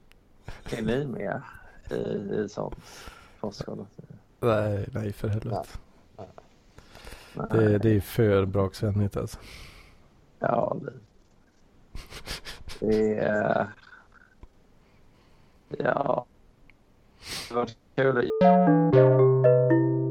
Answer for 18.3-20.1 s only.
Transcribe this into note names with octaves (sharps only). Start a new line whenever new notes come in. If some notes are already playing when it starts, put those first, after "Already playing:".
Already playing: A4
F#3 C#5 F5
E3 D4
C3 G4 C5 D#5
G4
B4 D#5
E4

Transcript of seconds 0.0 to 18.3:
är ni med i, i sånt Postkodlotteriet? Nej, nej för helvete. Nej. Det, det är för braksvänligt alltså. Ja, det, det är... Ja. Det var kul.